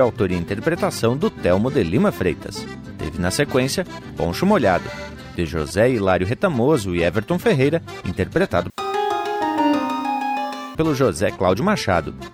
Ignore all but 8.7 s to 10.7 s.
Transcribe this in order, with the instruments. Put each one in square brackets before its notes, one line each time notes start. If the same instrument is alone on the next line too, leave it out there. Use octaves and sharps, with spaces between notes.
[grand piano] G4 [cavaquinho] D#6
[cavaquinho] G#4
[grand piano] F4 [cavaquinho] D#6
[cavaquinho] G#4
[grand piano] D#4 [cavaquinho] A#5
[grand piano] D4 [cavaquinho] A#5
[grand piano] C4 [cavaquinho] D#6
[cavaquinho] D#6
G#5
G#5
D5
D5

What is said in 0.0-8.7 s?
autoria e interpretação do Telmo de Lima Freitas. Teve na sequência Poncho Molhado, de José Hilário Retamoso e Everton Ferreira, interpretado